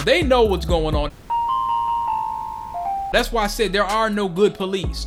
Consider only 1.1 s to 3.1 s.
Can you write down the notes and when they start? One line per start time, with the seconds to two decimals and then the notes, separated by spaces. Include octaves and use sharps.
1.30 A#5
1.49 C6
1.69 A#5
1.88 A#5
2.08 A5
2.74 F5
2.85 G5